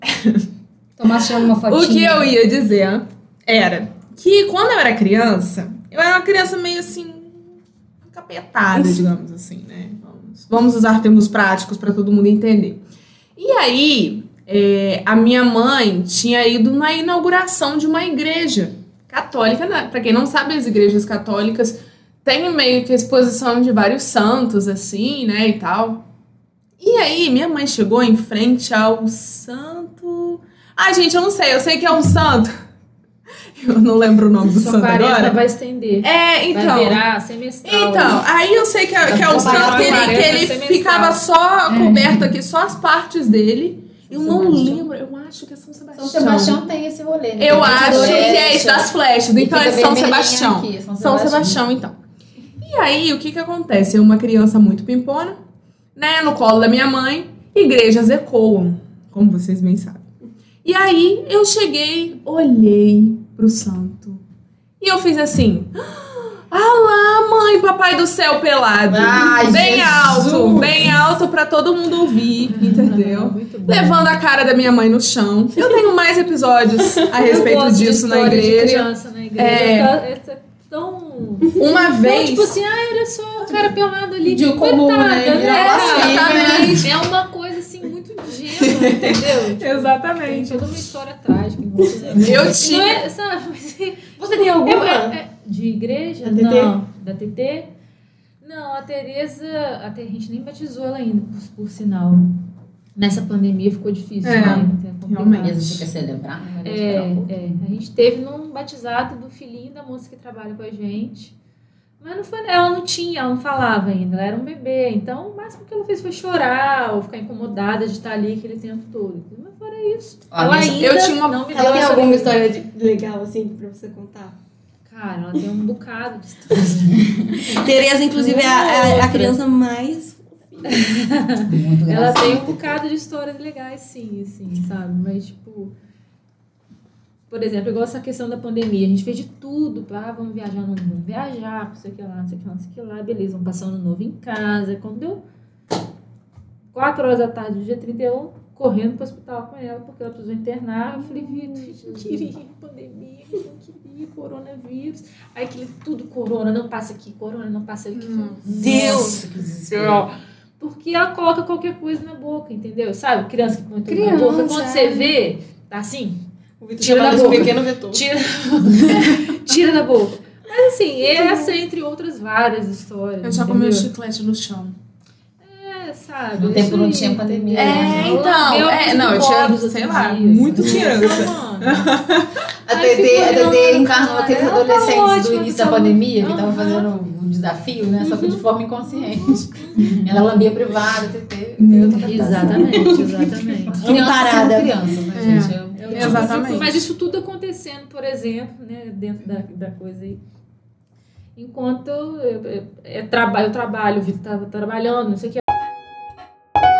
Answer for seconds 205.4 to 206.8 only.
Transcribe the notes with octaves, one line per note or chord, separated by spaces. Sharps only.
G#5
G#5
F#5